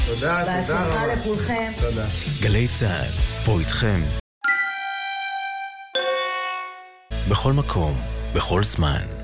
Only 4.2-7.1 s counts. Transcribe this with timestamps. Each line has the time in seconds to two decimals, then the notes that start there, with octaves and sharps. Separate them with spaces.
4.44 G5 F6 B6
5.95 F#4 C5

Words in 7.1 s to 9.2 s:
בכל מקום, בכל זמן.